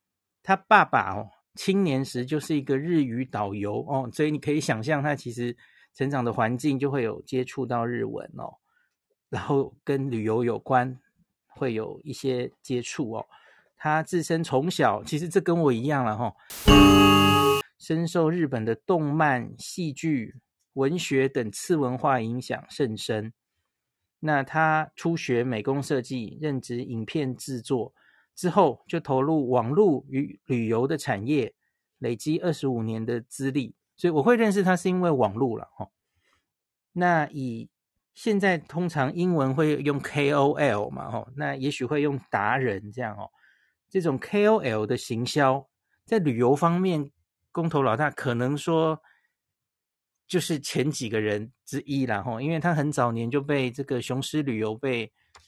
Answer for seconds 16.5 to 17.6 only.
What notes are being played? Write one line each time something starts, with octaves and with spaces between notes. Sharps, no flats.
G2 D3 G#4 C#6 F7 F#7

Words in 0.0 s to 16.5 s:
他爸爸哦。青年时就是一个日语导游哦，所以你可以想象他其实成长的环境就会有接触到日文哦，然后跟旅游有关，会有一些接触哦。他自身从小其实这跟我一样了哈，